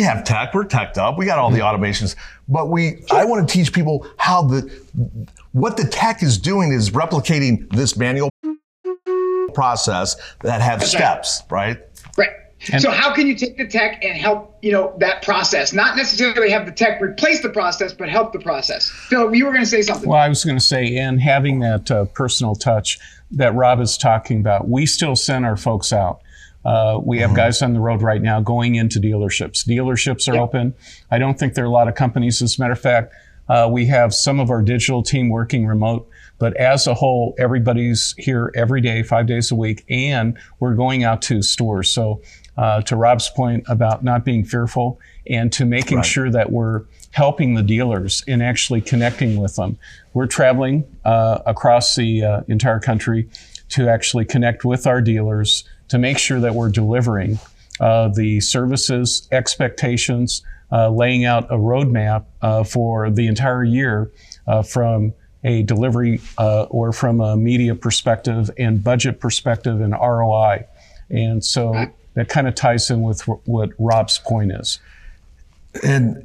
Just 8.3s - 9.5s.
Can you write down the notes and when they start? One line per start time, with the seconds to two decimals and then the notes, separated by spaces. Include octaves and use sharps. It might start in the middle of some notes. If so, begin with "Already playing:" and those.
8.43 D#4
8.85 F#4
9.07 F#4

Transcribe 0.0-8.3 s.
have tech, we're teched up, we got all the automations, but we, I want to teach people how the, what the tech is doing is replicating this manual